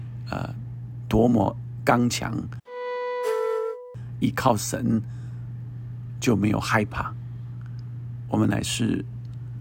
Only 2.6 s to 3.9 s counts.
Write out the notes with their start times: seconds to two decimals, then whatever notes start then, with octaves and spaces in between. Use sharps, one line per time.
2.70 B4
3.24 A4